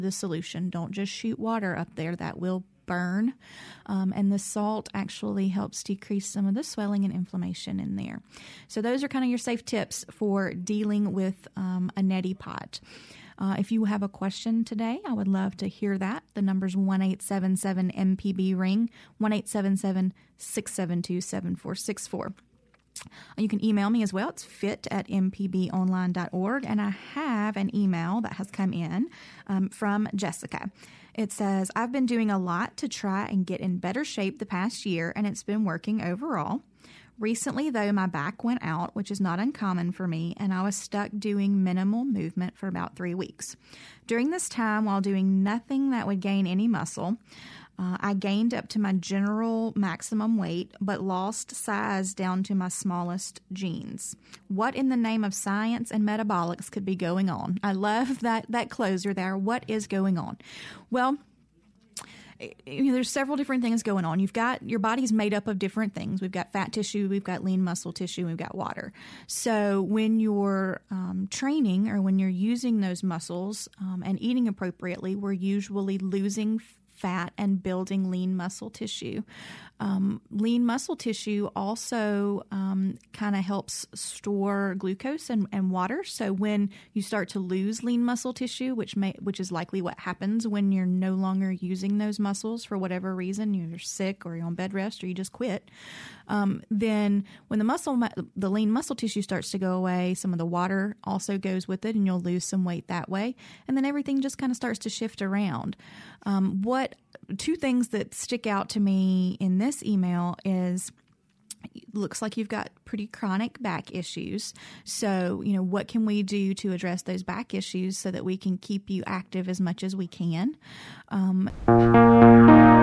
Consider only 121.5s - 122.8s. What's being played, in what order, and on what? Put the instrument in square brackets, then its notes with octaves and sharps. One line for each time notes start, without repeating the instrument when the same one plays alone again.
[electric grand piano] A#2
A#3
A#2
D#4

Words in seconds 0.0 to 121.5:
the solution. Don't just shoot water up there. That will burn. Um, and the salt actually helps decrease some of the swelling and inflammation in there. So those are kind of your safe tips for dealing with um, a neti pot. Uh, if you have a question today, I would love to hear that. The number's 1 877 MPB ring, 1 877 672 7464. You can email me as well. It's fit at mpbonline.org. And I have an email that has come in um, from Jessica. It says, I've been doing a lot to try and get in better shape the past year, and it's been working overall. Recently, though, my back went out, which is not uncommon for me, and I was stuck doing minimal movement for about three weeks. During this time, while doing nothing that would gain any muscle, uh, I gained up to my general maximum weight, but lost size down to my smallest jeans. What in the name of science and metabolics could be going on? I love that, that closer there. What is going on? Well, you know, there's several different things going on. You've got your body's made up of different things. We've got fat tissue, we've got lean muscle tissue, we've got water. So when you're um, training or when you're using those muscles um, and eating appropriately, we're usually losing fat and building lean muscle tissue. Um, lean muscle tissue also um, kind of helps store glucose and, and, water. So when you start to lose lean muscle tissue, which may which is likely what happens when you're no longer using those muscles for whatever reason, you're sick or you're on bed rest or you just quit. Um, then when the muscle the lean muscle tissue starts to go away, some of the water also goes with it, and you'll lose some weight that way. And then everything just kind of starts to shift around. Um, what two things that stick out to me in this email is looks like you've got pretty chronic back issues. So, you know, what can we do to address those back issues so that we can keep you active as much as we can? Um,